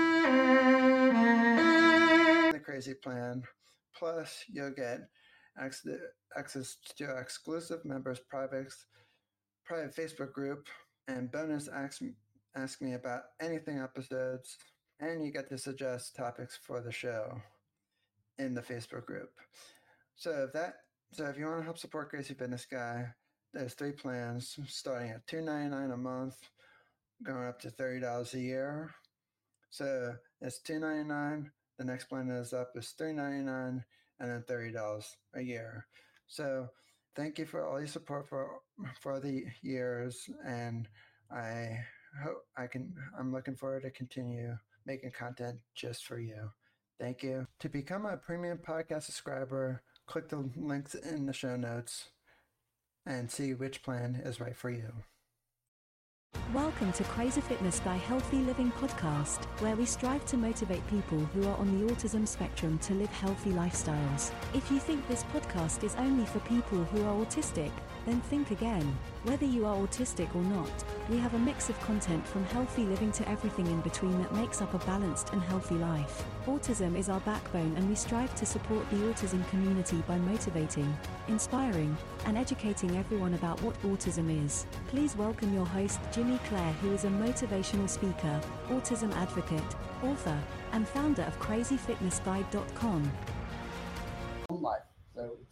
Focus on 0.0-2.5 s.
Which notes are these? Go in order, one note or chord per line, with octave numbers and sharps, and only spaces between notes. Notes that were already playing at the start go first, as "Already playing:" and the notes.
Already playing: E4
C4
A#3
E4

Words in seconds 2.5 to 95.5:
the crazy plan, plus you'll get access to exclusive members' private private Facebook group and bonus ask ask me about anything episodes, and you get to suggest topics for the show in the Facebook group. So if that so if you want to help support Crazy Fitness Guy, there's three plans starting at two ninety nine a month, going up to thirty dollars a year. So it's two ninety nine. The next plan is up is three ninety nine, and then thirty dollars a year. So thank you for all your support for for the years, and I hope I can. I'm looking forward to continue making content just for you. Thank you. To become a premium podcast subscriber, click the links in the show notes and see which plan is right for you. Welcome to Crazy Fitness Guy Healthy Living Podcast, where we strive to motivate people who are on the autism spectrum to live healthy lifestyles. If you think this podcast is only for people who are autistic, then think again. Whether you are autistic or not, we have a mix of content from healthy living to everything in between that makes up a balanced and healthy life. Autism is our backbone, and we strive to support the autism community by motivating, inspiring, and educating everyone about what autism is. Please welcome your host, Jimmy Clare, who is a motivational speaker, autism advocate, author, and founder of CrazyFitnessGuy.com. Life. So,